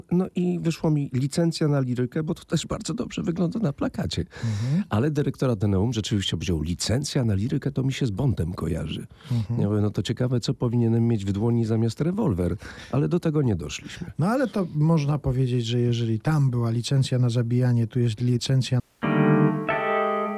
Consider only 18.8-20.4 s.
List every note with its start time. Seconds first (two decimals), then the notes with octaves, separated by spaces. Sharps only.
19.03 D3 D#3 G3 A3 A#3
19.69 G#3 G4 A4 E5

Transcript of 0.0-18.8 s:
No i wyszło mi licencja na lirykę, bo to też bardzo dobrze wygląda na plakacie. Ale dyrektor Ateneum rzeczywiście powiedział, licencja na lirykę to mi się z Bondem kojarzy. Ja mówię, no to ciekawe, co powinienem mieć w dłoni zamiast rewolwer. Ale do tego nie doszliśmy. No ale to można powiedzieć, że jeżeli tam była licencja na zabijanie, tu jest licencja